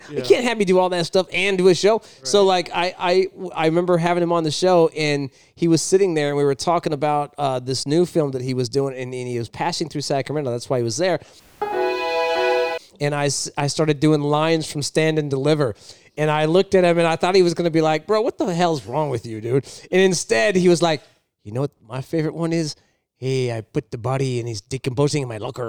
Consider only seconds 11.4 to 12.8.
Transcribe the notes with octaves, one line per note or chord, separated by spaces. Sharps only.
G#4
E4 F#4 B4 G#5
F#4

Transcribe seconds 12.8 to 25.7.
And I I started doing lines from Stand and Deliver. And I looked at him and I thought he was going to be like, bro, what the hell's wrong with you, dude? And instead, he was like, you know what my favorite one is? Hey, I put the body and he's decomposing in my locker.